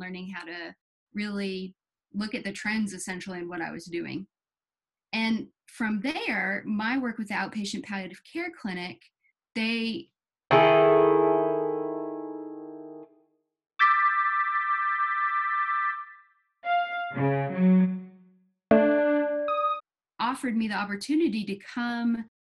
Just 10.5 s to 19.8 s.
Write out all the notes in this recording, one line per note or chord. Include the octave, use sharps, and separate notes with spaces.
D#3 E4 G#4 A4
D6 E6 G6 A6 B6
F5
C#3
F#3
A3 D4 D5
D#6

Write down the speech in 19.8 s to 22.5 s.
offered me the opportunity to come